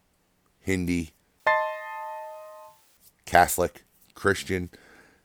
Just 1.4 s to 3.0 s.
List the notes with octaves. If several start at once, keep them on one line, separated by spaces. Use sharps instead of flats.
D#5 A5 C6 A6 C7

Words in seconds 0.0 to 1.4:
Hindi,